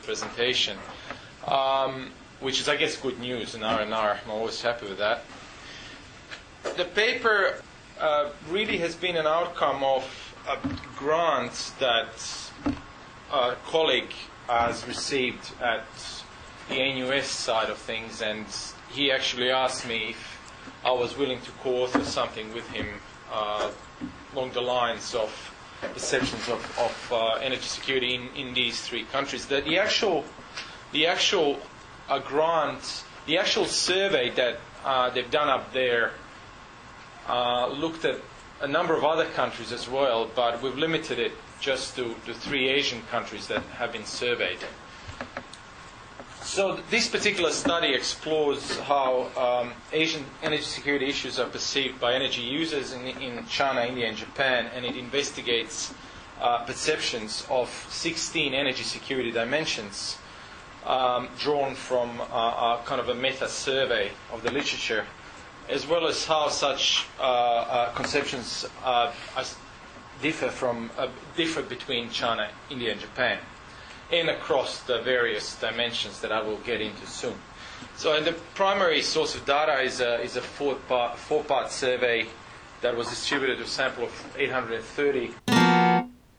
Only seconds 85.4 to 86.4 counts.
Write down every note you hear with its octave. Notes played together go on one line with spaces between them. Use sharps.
F3 A#3 B3 F#4